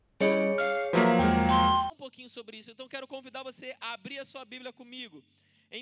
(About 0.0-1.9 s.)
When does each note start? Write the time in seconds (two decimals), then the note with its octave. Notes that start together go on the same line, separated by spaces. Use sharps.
0.21 G3 C#4 E4 G#4 C#5 D#5 C#7
0.58 F5 F6
0.93 F3 F#3 A#3 B4 E5 F5
1.19 E2 G#3 A#4 G5
1.49 G5 C6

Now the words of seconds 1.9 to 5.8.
um pouquinho sobre isso. Então quero convidar você a abrir a sua Bíblia comigo em